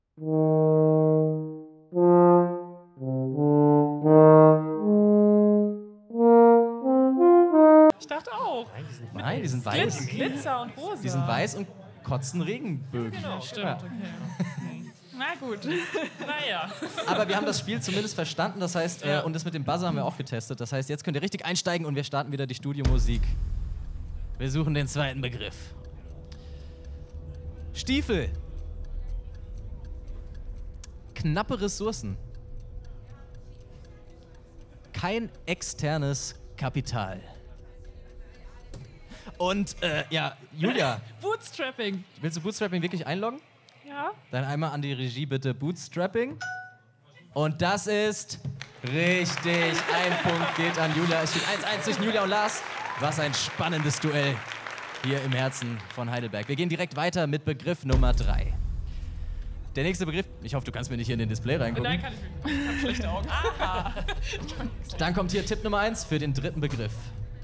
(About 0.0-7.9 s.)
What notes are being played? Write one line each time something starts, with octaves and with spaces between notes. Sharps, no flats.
D#3
F3
C3
D3
D#3
G#3
A#3
C4
F4
D#4